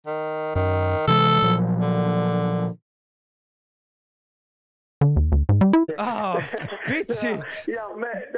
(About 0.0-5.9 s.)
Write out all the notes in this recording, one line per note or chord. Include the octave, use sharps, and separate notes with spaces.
D#3
F#2 D#3
C3 E3 G#3 A4
A#2 F3 F#3
D3
D3
D#2
D2
G#2
G3
E4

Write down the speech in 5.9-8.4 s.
Ah, vitsi! Ja, ja me,